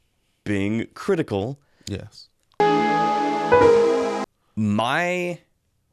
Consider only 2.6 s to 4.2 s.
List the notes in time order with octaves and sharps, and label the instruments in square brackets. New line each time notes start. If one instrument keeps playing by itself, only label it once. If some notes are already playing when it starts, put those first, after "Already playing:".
Already playing: [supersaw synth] E3 A3 D4 [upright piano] G#4
[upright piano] B4
[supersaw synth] G#3 C4 E4 G#4 [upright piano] A#4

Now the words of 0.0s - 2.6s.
being critical Yes.